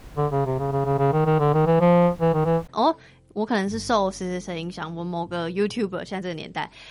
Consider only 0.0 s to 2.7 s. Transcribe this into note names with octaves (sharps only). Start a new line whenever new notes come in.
D3
C#3
C3
C#3
C#3
C#3
C#3
D#3
D#3
D3
D#3
E3
F3
E3
D#3
E3